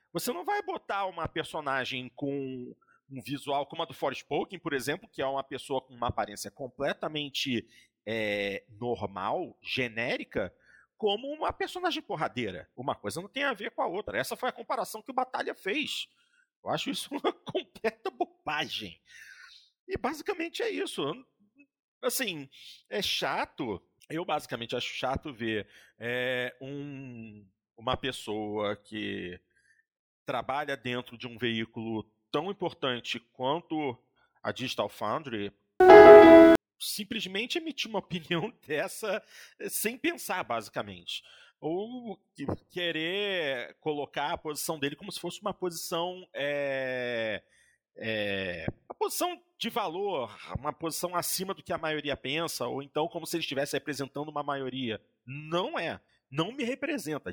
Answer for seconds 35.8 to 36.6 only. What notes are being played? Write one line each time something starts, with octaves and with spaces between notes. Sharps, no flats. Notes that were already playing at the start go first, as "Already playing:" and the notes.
Already playing: F#4
E4 G#4
E4 G#4
E4